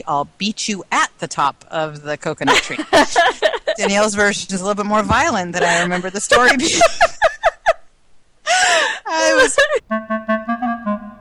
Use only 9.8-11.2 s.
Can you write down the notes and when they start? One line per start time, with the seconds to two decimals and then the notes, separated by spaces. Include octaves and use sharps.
9.91 A3
10.10 A3
10.29 A3
10.48 A#3
10.62 B3
10.67 A#3
10.86 G#3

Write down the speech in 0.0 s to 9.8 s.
I'll beat you at the top of the coconut tree. Danielle's version is a little bit more violent than I remember the story being. I was